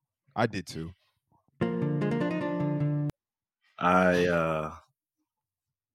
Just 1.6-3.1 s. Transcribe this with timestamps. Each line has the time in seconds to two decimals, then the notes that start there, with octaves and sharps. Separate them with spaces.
1.61 F3 A#3
1.82 D3
2.01 F3 G#3
2.11 A#3
2.20 F3 D4
2.31 D#4
2.41 F3 D4
2.60 D3
2.80 D3